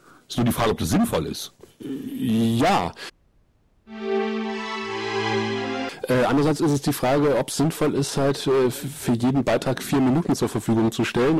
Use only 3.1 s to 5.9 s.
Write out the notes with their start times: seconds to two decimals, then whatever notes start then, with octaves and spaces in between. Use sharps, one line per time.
3.85 A3 G4
4.39 A5 B5 C#6 E6
4.79 A2 G4 G#5 B5 C6
5.45 C4 F5